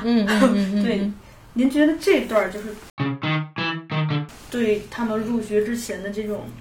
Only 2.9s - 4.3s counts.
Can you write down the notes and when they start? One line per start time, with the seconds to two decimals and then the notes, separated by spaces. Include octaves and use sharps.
3.00 C#3
3.23 D#3
3.58 E3
3.92 D#3
4.10 D3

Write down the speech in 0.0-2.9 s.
嗯嗯 对，您觉得这段就是